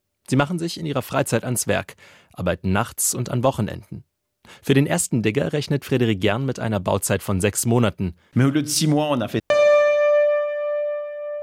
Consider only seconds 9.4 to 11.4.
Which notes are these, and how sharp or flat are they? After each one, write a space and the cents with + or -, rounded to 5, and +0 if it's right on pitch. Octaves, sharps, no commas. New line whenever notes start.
D5 +5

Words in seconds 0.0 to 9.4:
Sie machen sich in ihrer Freizeit ans Werk, arbeiten nachts und an Wochenenden. Für den ersten Digger rechnet Frédéric Gern mit einer Bauzeit von sechs Monaten.